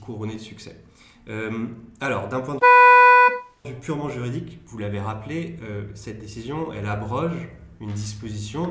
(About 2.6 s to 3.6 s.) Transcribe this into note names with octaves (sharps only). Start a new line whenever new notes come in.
B4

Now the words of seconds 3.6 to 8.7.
vue purement juridique, vous l'avez rappelé, euh, cette décision, elle abroge une disposition